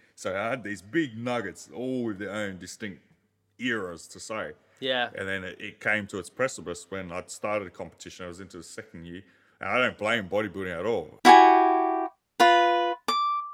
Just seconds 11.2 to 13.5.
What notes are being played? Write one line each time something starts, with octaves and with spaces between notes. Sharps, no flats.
E4 F#4 G4 G#5
F4 B4
D6